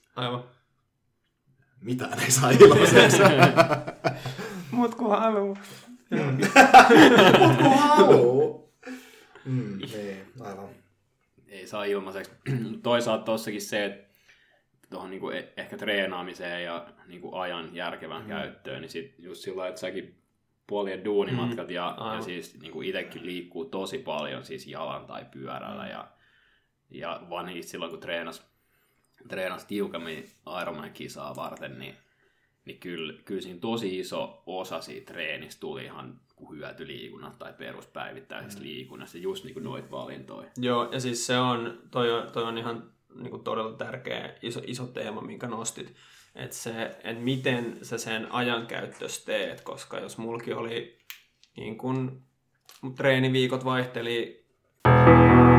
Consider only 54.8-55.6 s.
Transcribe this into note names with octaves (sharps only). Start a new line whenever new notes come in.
E1
E2
B2